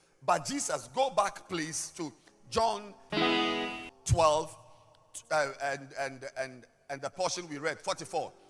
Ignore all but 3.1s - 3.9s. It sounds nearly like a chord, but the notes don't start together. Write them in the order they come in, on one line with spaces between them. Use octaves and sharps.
G#3 E4 B3